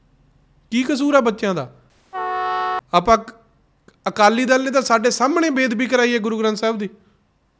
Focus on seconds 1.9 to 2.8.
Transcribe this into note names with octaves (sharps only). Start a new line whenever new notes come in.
B3 F#4 A4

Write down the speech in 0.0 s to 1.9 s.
ਕੀ ਕਸੂਰ ਆ ਬੱਚਿਆਂ ਦਾ?